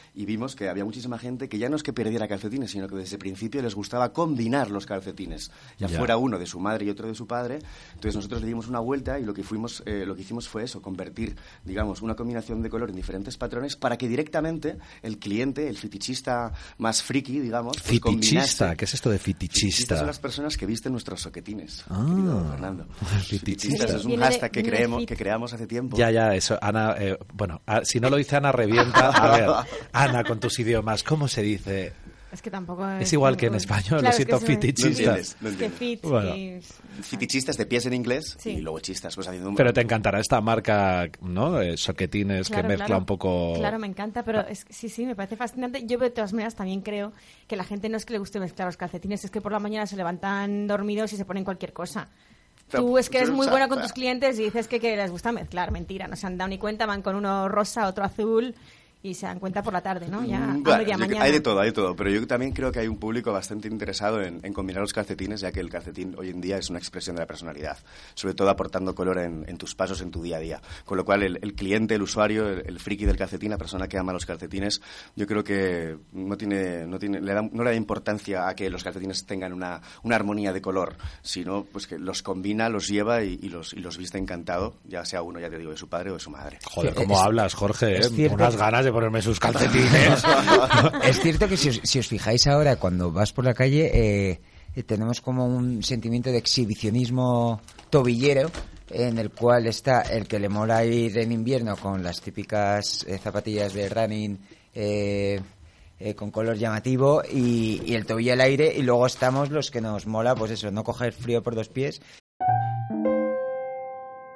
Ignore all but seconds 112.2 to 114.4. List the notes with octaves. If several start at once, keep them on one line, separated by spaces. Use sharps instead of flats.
F#5
A#2 G5
A3 D#4
C5